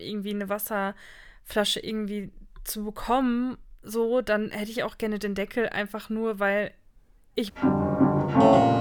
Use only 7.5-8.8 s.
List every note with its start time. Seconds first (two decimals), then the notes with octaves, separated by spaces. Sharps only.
7.62 F2 D3 G3
7.80 F#1
7.98 F2 D3 G3
8.16 C#2
8.34 C3 F3 A3 C#4
8.41 A2
8.53 C#2 A#2